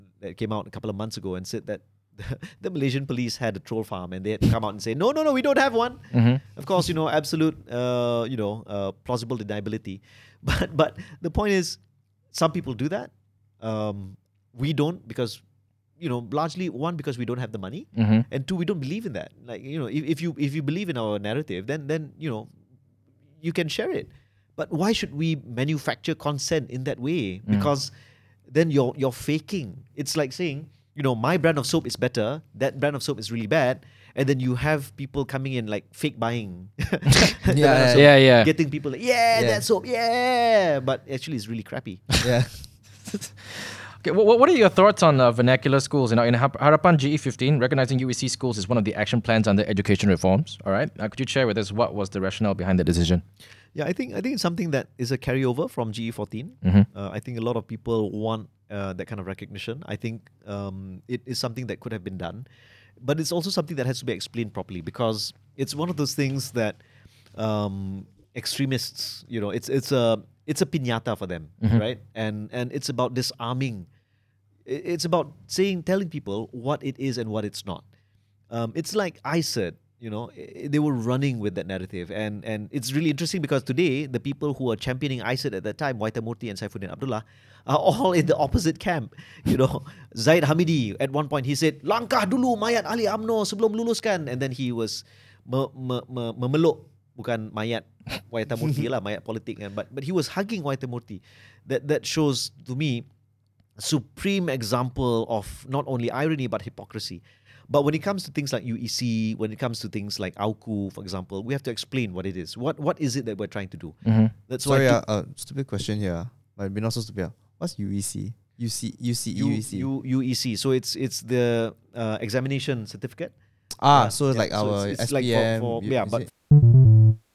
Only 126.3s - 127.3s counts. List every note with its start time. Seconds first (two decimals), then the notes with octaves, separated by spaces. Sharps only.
126.51 D3
126.62 A#2
126.74 C3
126.85 A2